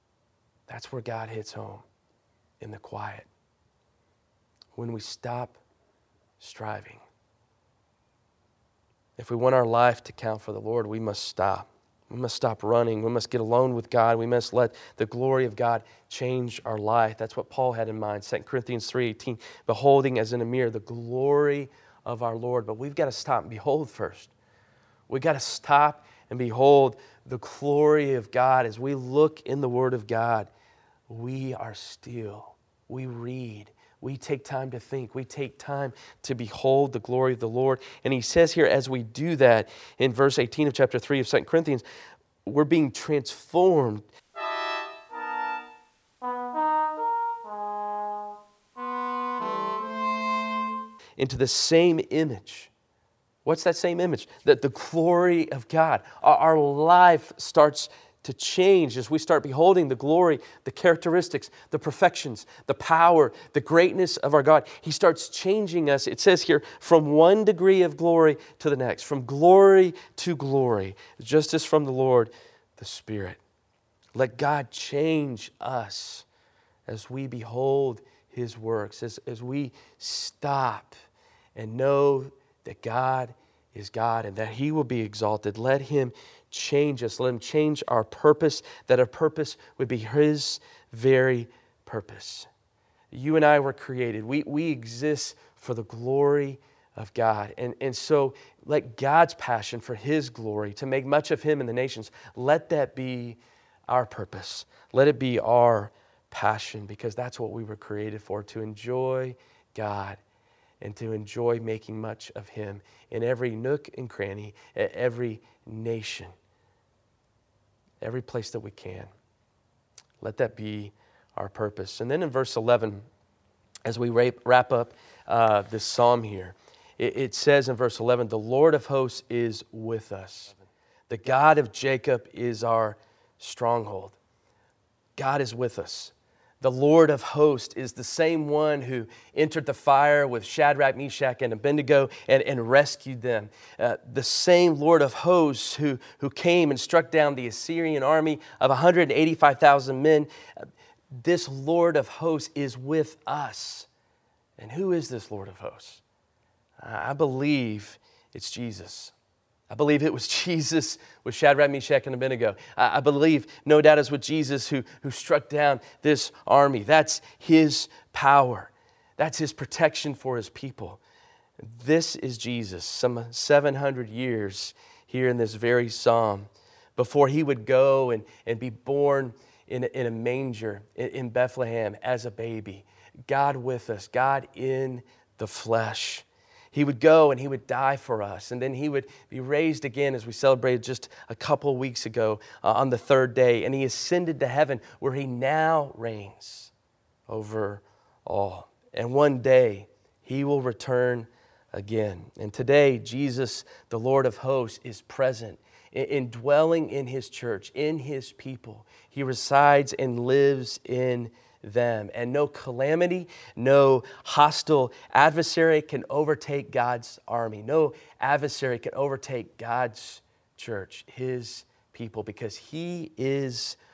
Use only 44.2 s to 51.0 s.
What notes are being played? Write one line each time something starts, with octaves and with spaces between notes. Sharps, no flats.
E4 F#4 G4 D#5 E5 A5
B3 D#4 A#4 A5
B3
D#4
A#4
G#3
B3 C6
E3 G3 A3 B4
A3 C5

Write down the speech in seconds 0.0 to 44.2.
That's where God hits home, in the quiet. When we stop striving. If we want our life to count for the Lord, we must stop. We must stop running. We must get alone with God. We must let the glory of God change our life. That's what Paul had in mind. 2 Corinthians 3:18, beholding as in a mirror the glory of our Lord. But we've got to stop and behold first. We've got to stop and behold the glory of God as we look in the Word of God. We are still. We read we take time to think. We take time to behold the glory of the Lord. And he says here, as we do that, in verse 18 of chapter 3 of 2 Corinthians, we're being transformed